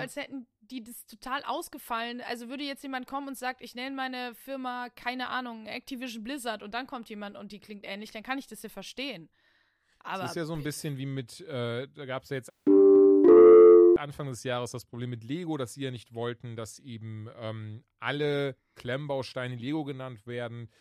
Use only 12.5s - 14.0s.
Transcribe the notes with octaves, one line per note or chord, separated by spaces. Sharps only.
D4 G4
D4
F4 A4
F4